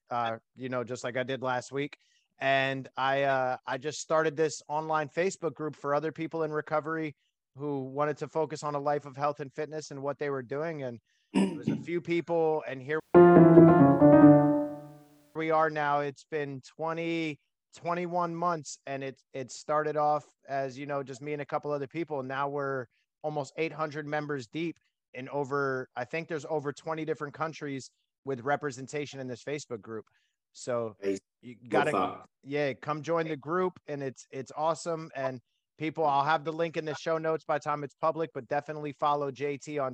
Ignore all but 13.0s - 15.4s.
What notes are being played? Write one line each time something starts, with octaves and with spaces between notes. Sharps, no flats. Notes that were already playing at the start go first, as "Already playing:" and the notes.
F3 F4
E3 E4
E3 E4
F3 F4
C#3 C#4
D3 D4
D#4
D3 D4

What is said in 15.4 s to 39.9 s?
we are now. It's been 20, 21 months, and it it started off as you know, just me and a couple other people. Now we're almost 800 members deep in over, I think there's over 20 different countries with representation in this Facebook group. So you gotta yeah come join the group and it's it's awesome and people i'll have the link in the show notes by the time it's public but definitely follow jt on